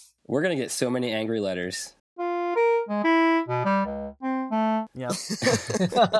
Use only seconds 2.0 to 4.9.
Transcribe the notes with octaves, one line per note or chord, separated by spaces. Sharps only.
F4
A#4
G#3
E4
B2
G3
C#2
C4
A3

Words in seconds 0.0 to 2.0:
We're gonna get so many angry letters.